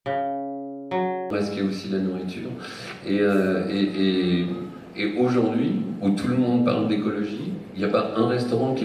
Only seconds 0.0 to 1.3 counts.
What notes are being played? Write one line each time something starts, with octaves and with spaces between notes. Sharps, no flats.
C#3
F#3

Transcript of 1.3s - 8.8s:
masquait aussi la nourriture. Euh, et, et, et aujourd'hui, où tout le monde parle d'écologie, il n'y a pas un restaurant qui